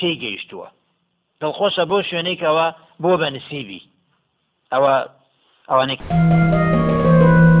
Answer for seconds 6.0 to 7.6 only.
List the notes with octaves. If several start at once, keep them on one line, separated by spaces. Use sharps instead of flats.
E3 F5
F5
G3
D#5
A#3 C#5
C#5
C#5
E3 C5
B4
E3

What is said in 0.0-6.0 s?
پێی گەیشتووە. دڵخۆشە بۆ شوێنێکەوە بۆ بە نسیبی ئەوە ئەوانەی